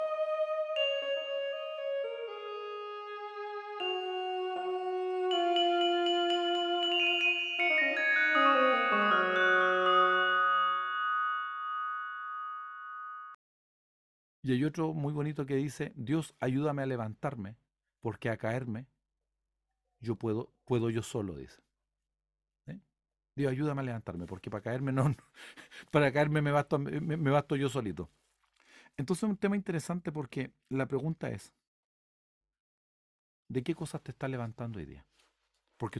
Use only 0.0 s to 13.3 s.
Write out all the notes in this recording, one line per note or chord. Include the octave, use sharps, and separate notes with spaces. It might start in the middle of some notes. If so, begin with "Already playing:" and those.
Already playing: D#5
C#5 F7
C#5
D#5
C#5
D#5
C#5
A#4
G#4
F#4 F7
F#4
F4 F#7
F#7
F#7
F#7
F#7
F#7
F#7
F7
D#7
F7
D#7
F4 C#7
D#4
C#4 A#6
D#4 G#6
F#6
C#4 D#6
C#6
C4 D#6
A#3
G#3 C#6
D#6
F#3 F6
F#6
F6
D#6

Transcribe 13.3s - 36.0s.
Y hay otro muy bonito que dice, Dios, ayúdame a levantarme, porque a caerme yo puedo, puedo yo solo, dice. ¿Eh? Dios, ayúdame a levantarme, porque para caerme no, para caerme me basto, me, basto yo solito. Entonces es un tema interesante porque la pregunta es, ¿de qué cosas te estás levantando hoy día? Porque